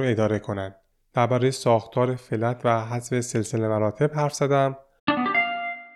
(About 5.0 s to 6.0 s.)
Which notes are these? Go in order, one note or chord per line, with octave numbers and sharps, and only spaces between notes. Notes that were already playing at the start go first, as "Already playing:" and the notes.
D4
B3
G4
F5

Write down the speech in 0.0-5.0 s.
اداره کنن. درباره ساختار flat و حذف سلسله مراتب حرف زدم.